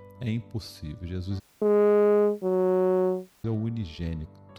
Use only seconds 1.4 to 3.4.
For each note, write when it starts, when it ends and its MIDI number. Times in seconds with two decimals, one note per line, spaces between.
1.62 2.32 56
2.43 3.19 54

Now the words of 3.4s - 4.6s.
é o unigênito,